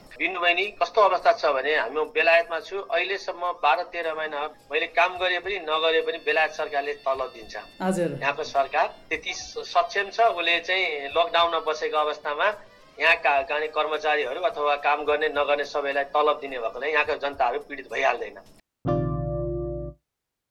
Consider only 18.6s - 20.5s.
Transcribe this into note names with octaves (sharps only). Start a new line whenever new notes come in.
A#1 C3 D#3 F4 D5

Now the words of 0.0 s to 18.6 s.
बिन्दु बहिनी कस्तो अवस्था छ भने हामी बेलायतमा छु। अहिलेसम्म बाह्र तेह्र महिना मैले काम गरे पनि नगरे पनि बेलायत सरकारले तलब दिन्छ। यहाँको सरकार त्यति सक्षम छ उसले चाहिँ लकडाउनमा बसेको अवस्थामा यहाँका गाउने कर्मचारीहरू अथवा काम गर्ने नगर्ने सबैलाई तलब दिने भएकोले यहाँका जनताहरू पीडित भइहाल्दैन।